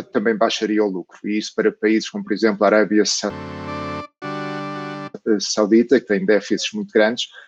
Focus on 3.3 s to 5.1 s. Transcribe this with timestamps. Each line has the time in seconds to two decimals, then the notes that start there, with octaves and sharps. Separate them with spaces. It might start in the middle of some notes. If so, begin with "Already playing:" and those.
Already playing: F#2 D3 A3 C4
3.68 D4 D5
4.22 D3 G3 D4 F#4
4.75 F#4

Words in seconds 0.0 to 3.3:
também baixaria o lucro. E isso para países como, por exemplo, a Arábia